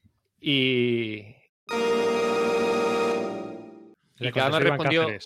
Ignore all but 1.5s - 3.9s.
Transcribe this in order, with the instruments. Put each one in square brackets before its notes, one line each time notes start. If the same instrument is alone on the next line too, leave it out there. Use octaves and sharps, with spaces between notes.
[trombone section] A#1 A2 G3 [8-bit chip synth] A#3 A#4 D#6